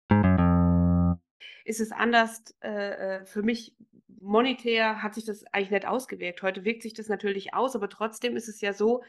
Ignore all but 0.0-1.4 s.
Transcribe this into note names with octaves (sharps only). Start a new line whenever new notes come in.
G#2
F#2
F2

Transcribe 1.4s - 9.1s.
ist es anders. Äh, äh, für mich monetär hat sich das eigentlich nicht ausgewirkt. Heute wirkt sich das natürlich aus, aber trotzdem ist es ja so,